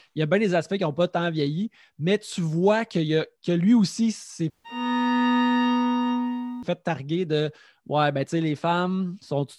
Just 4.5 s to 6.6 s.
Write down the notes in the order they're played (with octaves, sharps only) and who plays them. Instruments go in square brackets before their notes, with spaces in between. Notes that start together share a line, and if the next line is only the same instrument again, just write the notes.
[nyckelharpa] B3 A#5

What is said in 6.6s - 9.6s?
fait targuer de Ouais, ben tu sais, les femmes sont